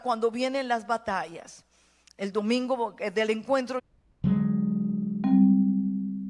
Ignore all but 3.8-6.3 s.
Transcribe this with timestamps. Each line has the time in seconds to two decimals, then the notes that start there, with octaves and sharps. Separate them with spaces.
4.24 D3 F#3 G#3
5.24 G3 C4